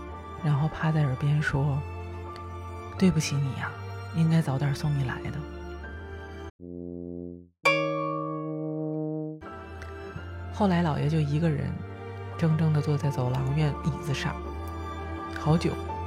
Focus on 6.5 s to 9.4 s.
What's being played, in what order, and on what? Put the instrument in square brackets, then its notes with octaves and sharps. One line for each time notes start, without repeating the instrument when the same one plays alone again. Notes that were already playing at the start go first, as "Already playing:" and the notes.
[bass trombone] F2
[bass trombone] D#3 [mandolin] C#5 D6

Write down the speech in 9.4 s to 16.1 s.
后来，姥爷就一个人怔怔地坐在走廊院椅子上，好久，